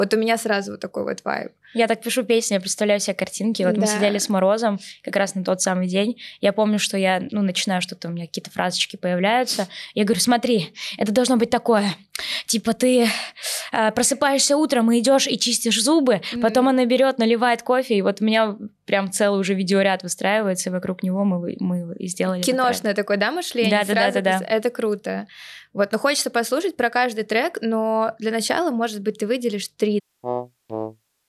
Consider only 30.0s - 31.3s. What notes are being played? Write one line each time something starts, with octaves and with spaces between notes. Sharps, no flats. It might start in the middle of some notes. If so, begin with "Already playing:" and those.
B2
A2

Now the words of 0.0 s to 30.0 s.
Вот у меня сразу вот такой вот вайб. Я так пишу песни, я представляю себе картинки. Вот мы Да. сидели с Морозом как раз на тот самый день. Я помню, что я, ну, начинаю что-то, у меня какие-то фразочки появляются. Я говорю, смотри, это должно быть такое. Типа ты э, просыпаешься утром и идешь и чистишь зубы, Мгм. потом она берет, наливает кофе, и вот у меня прям целый уже видеоряд выстраивается, и вокруг него мы, мы и сделали. Киношное такое, да, мышление? Да, да, да, да, да. Это круто. Вот, но хочется послушать про каждый трек, но для начала, может быть, ты выделишь три